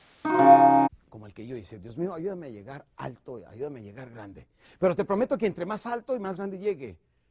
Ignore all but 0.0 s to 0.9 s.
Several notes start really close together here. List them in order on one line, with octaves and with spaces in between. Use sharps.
D#4 F#4 F3 C#3